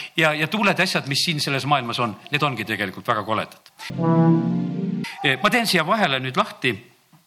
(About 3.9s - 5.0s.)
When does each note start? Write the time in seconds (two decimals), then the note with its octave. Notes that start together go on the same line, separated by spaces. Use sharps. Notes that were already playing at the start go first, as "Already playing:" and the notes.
Already playing: C3 F3 A#3 D4 F4
3.99 E3
4.62 D3 G3 A#3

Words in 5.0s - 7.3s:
E, ma teen siia vahele nüüd lahti